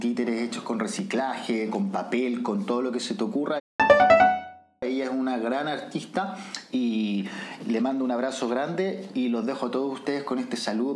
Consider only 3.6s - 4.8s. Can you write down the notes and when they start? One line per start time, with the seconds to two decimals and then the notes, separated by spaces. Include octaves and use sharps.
3.80 A5
3.90 D5
4.00 F#5
4.10 E5
4.20 F#5